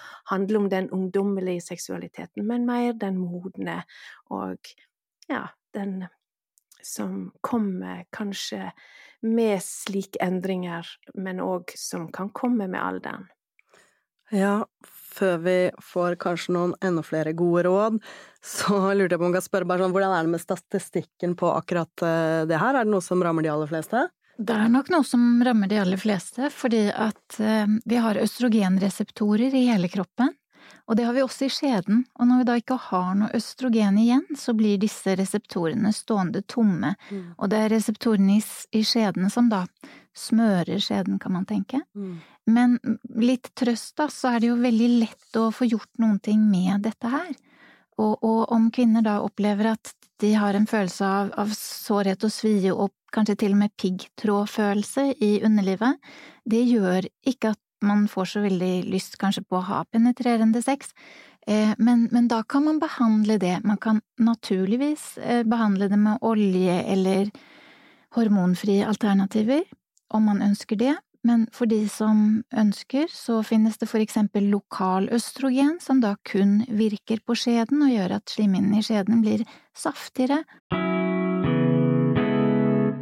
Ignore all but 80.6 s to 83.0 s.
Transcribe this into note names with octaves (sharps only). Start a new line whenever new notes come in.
F#3 C#4 E4
C#3 E3 B3
C#3 G#3 B3 E4 A4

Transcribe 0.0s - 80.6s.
handle om den ungdommelige seksualiteten, men mer den modne og ja, den som kommer kanskje med slike endringer, men òg som kan komme med alderen. Ja, før vi får kanskje noen enda flere gode råd, så lurte jeg på om jeg kan spørre bare sånn, hvordan er det med statistikken på akkurat eh, det her? Er det noe som rammer de aller fleste? Det er nok noe som rammer de aller fleste, fordi at eh, vi har østrogenreseptorer i hele kroppen. Og det har vi også i skjeden, og når vi da ikke har noe østrogen igjen, så blir disse reseptorene stående tomme. Mm. Og det er reseptorene i, i skjeden som da smører skjeden, kan man tenke. Mm. Men litt trøst, da, så er det jo veldig lett å få gjort noen ting med dette her. Og, og om kvinner da opplever at de har en følelse av, av sårhet og svie og kanskje til og med piggtrådfølelse i underlivet, det gjør ikke at man får så veldig lyst kanskje på å ha penetrerende sex, eh, men, men, da kan man behandle det. Man kan naturligvis eh, behandle det med olje eller hormonfrie alternativer, om man ønsker det, men for de som ønsker, så finnes det for eksempel lokal østrogen, som da kun virker på skjeden og gjør at slimhinnen i skjeden blir saftigere